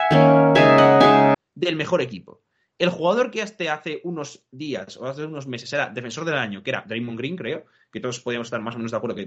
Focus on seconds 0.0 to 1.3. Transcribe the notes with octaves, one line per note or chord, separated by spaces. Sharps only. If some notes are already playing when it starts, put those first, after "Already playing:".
Already playing: E5 F#5 G#5
D#3 A#3 C#4
C#3 G#3 D#4 E5 G#5
D#5 F#5
C#3 G#3 D#4 E5 G#5